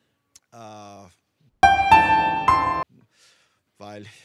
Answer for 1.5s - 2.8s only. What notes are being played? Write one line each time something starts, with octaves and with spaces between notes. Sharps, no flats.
G5
A5
C6